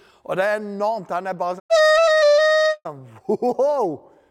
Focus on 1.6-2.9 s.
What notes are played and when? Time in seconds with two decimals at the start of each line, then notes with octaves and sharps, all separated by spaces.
1.70 E5
1.76 D#5
1.97 E5
2.07 D#5
2.22 D5
2.37 D#5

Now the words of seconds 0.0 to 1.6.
Og det er enormt. Han er bare